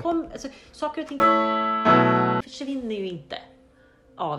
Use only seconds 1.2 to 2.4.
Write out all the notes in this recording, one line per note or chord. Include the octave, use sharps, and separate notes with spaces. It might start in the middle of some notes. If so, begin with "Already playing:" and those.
Already playing: A3 E4 C#5 E5
B2 F#3 A3 E4